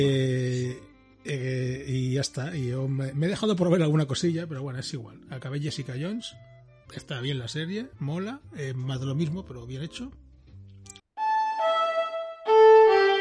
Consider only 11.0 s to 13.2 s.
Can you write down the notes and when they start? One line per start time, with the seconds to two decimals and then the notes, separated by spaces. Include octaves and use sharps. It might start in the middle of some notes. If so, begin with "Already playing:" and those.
11.19 A5
11.61 E5
12.47 A4
12.89 G4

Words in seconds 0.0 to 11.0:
Eh, eh, y ya está. Y yo me, me he dejado por ver alguna cosilla, pero bueno, es igual. Acabé Jessica Jones. Está bien la serie, mola. eh, más de lo mismo, pero bien hecho.